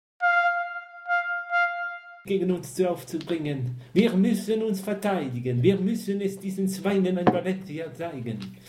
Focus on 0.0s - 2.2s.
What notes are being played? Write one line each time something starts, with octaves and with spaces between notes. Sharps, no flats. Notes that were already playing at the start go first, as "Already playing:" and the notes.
F5
F5
F5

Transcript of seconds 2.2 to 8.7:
gegen uns zu aufzubringen. Wir müssen uns verteidigen. Wir müssen es diesen Schweinen in Valencia zeigen.